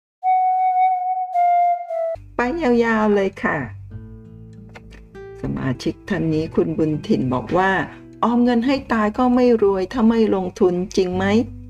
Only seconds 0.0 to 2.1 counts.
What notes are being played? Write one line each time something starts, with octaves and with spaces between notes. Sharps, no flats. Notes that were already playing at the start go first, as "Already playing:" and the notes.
F#5
F5
E5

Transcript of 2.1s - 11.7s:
ไปยาวๆเลยค่ะสมาชิกท่านนี้คุณบุญถิ่นบอกว่าออมเงินให้ตายก็ไม่รวยถ้าไม่ลงทุนจริงไหม